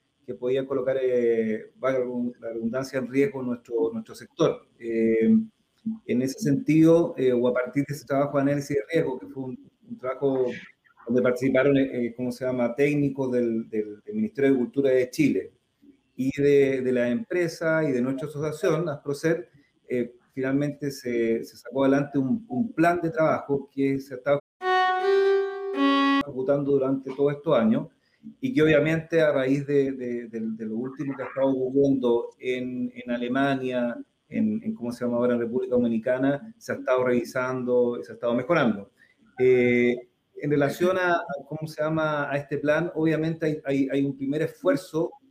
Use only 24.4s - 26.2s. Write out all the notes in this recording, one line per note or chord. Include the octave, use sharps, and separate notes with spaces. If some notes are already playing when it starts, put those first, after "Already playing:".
F#4
G4
C#4